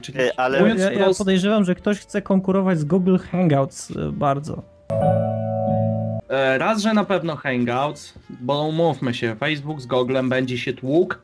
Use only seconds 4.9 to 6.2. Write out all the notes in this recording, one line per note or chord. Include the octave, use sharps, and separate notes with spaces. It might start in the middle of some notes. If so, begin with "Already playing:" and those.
Already playing: A2 E3 A3 C#5 E5
A2 E3 A3 D5 F#5
A2 E3 A3